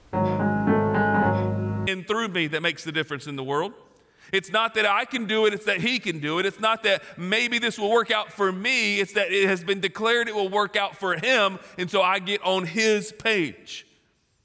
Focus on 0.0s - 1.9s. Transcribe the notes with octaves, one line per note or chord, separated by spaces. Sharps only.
G#1 G#2 D#3 F#3
G#3
G#1 G#2 D#3 A3
G#3
G#3
G#1 G#2 D#3 F#3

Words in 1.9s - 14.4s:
and through me that makes the difference in the world. It's not that I can do it, it's that He can do it. It's not that maybe this will work out for me, it's that it has been declared it will work out for Him, and so I get on His page.